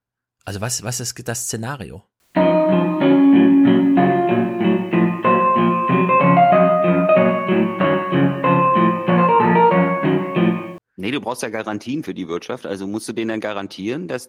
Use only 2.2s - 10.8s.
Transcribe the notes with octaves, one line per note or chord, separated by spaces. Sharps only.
F#2 F3 D#4
F#2 F3
F#2 D#3 F#3 C#4
A2 F#3
A#2 F#3
F#2 C#3 F#3 F4
A#2 F#3
A2 F#3
A2 F3
A#2 F#3 C5
A#2 F3
F2 C3 F#3
C5
F2 C#3 F3 C#5
F5
F2 C3 F#3 D#5
F#2 F3
D#5
A#2 F#3 C#5
A2 F#3
F#2 D#3 F#3 C#5
F#2 C#3 F3
F2 C#3 F3 C5
A2 F3
A#2 F3 C#5
C5
A#4
A#2 F3 A4
A#4
F#2 C#3 F3 C#5
F#2 D#3 F#3
A2 F3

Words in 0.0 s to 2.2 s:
Also was, was ist das Szenario?